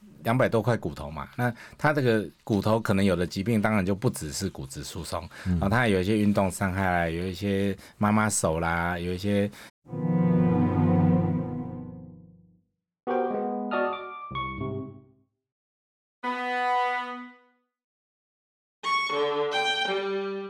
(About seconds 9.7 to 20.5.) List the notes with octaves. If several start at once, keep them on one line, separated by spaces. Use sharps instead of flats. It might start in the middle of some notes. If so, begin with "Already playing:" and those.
G1 B2 D#3 F3 B3 C4
B3 F#4 G4 A#4 C5 G5
G#3 B3
F#4 D5 D#5 A5 D#6 F6
D6
C2 C#6
G#2 C3
B3
C#6
D3
G5
G3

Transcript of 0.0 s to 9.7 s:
两百多块骨头嘛，那它这个骨头可能有的疾病，当然就不只是骨质疏松，然后它还有一些运动伤害啊，有一些妈妈手啦，有一些